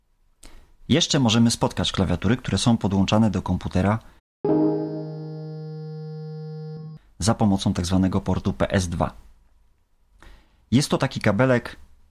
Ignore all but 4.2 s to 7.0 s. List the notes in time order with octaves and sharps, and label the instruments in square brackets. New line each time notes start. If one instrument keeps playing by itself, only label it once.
[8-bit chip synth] D#3 [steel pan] D#4 G#4